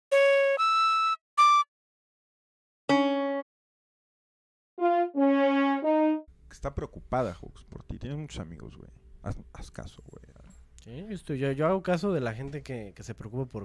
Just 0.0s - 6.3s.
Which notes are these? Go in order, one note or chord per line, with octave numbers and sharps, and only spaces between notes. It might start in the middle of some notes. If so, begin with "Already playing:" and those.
C#5
E6
D6
C#4
F4
C#4
D#4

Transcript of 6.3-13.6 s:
que está preocupada, Hooks, por ti. Tienes muchos amigos, güey. Haz, haz caso, güey. Sí, yo, estoy- yo, yo hago caso de la gente que, que se preocupa por